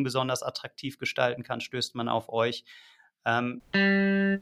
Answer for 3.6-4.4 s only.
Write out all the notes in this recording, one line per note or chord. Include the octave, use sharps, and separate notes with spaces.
G3